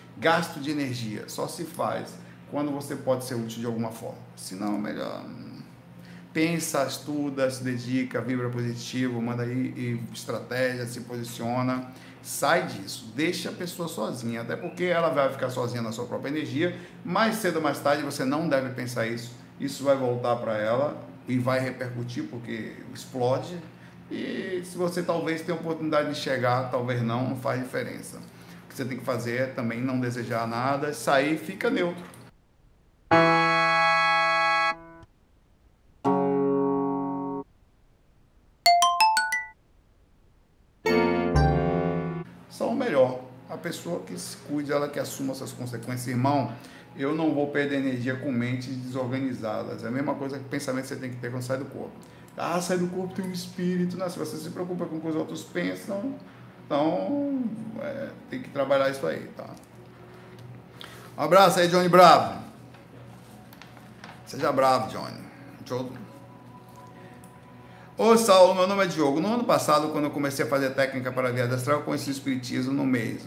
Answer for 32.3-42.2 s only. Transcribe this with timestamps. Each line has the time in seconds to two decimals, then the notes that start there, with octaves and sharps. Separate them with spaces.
33.11 E3 E5 G#5 C#6
36.05 C#3 F#3
38.66 F5
38.82 C6
39.00 A5
39.17 F#6
39.32 B6
40.86 F2 A#3 B3 F4 A4 A#5 C#7
41.35 C#2 D3 E3 F4 F#4 G5